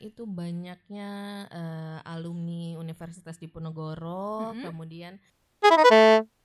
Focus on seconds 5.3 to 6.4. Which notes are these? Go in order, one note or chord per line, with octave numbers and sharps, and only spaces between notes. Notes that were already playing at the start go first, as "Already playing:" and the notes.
G#4
E4
D#4
B4
A3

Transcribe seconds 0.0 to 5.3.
itu banyaknya uh, alumni Universitas Diponegoro, mm -hmm. kemudian